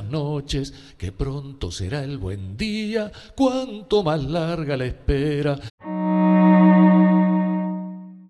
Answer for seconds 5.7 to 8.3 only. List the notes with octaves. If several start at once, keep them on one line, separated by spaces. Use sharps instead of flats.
F#3 D#4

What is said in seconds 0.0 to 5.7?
noches, que pronto será el buen día, cuanto más larga la espera,